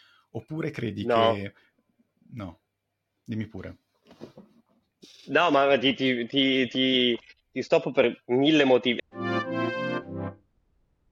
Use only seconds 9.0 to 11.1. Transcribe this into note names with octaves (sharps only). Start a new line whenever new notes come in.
A2 G3 C4 F4 D5
A#2 F3 C4 E4 C5
C3 F3 A#3 D4
G2 E3 G3 C4